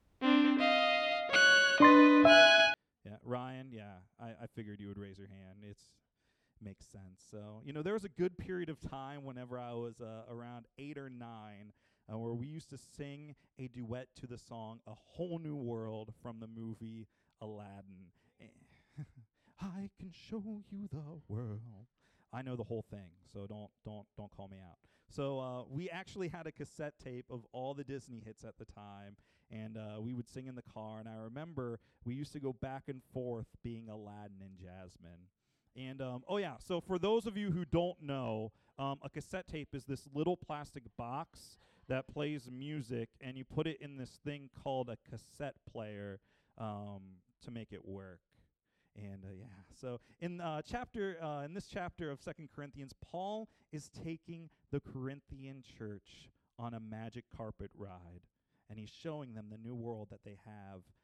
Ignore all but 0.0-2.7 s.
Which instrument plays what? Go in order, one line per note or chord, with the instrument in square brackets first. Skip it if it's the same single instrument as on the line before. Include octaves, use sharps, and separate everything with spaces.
[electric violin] C4 D4
D#5 F5
C#5 F#6
[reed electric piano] D4 C6 A6 [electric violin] B4 D#5
[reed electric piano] E5 [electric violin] G#5 F#6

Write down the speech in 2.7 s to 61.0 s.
Yeah, Ryan. Yeah, I, I figured you would raise your hand. It's makes sense. So, you know, there was a good period of time whenever I was uh, around eight or nine uh, where we used to sing a duet to the song A Whole New World from the movie Aladdin. I can show you the world. I know the whole thing, so don't don't don't call me out. So uh, we actually had a cassette tape of all the Disney hits at the time, and uh, we would sing in the car. And I remember we used to go back and forth being Aladdin and Jasmine. And um, oh yeah, so for those of you who don't know, um, a cassette tape is this little plastic box that plays music, and you put it in this thing called a cassette player um, to make it work. And uh, yeah, so in uh, chapter uh, in this chapter of Second Corinthians, Paul is taking the Corinthian church on a magic carpet ride, and he's showing them the new world that they have